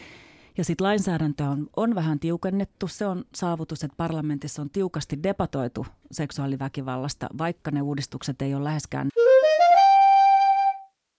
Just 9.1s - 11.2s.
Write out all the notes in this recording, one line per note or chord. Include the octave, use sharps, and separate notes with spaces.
A#4
C5
D#5
F5
F5
G5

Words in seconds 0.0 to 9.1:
Ja sitten lainsäädäntö on, on vähän tiukennettu. Se on saavutus, että parlamentissa on tiukasti debatoitu seksuaaliväkivallasta, vaikka ne uudistukset ei ole läheskään